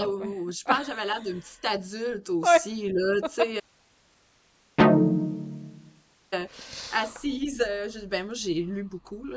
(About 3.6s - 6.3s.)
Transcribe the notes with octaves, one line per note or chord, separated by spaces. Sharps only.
D3 D#3 F3 F#3 A3 D#4